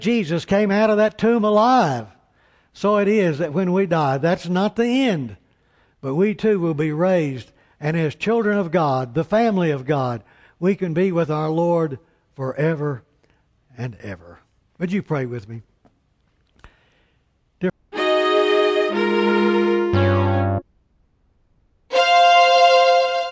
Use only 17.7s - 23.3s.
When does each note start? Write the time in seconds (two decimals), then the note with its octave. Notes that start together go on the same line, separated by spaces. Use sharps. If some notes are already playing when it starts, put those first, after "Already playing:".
17.95 D#4 F#4 G#4 D#5
18.91 G#3 F4 A#4
19.93 G2 C#4
21.93 C5 F5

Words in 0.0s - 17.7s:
Jesus came out of that tomb alive, so it is that when we die, that's not the end, but we too will be raised, and as children of God, the family of God, we can be with our Lord forever and ever. Would you pray with me? Dear